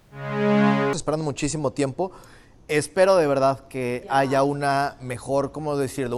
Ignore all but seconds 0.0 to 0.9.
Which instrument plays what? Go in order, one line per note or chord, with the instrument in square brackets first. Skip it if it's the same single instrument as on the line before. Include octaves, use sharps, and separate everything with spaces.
[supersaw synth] C#3 G#3